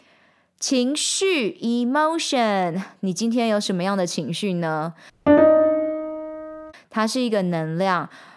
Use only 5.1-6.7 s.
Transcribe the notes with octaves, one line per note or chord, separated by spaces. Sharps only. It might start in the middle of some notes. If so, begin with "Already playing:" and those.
D4
D#4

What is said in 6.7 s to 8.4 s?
它是一个能量。